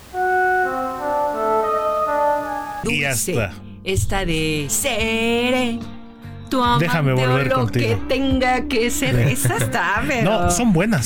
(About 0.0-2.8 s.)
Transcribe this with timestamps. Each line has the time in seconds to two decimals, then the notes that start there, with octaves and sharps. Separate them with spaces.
0.15 F#4
0.64 C4
0.99 D4
1.34 A3
1.63 D#5
2.07 D4
2.45 G#5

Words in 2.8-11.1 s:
Dulce. Esta de Seré. Tu amante Déjame volver o lo contigo. que tenga que ser. Esa está, pero. No, son buenas.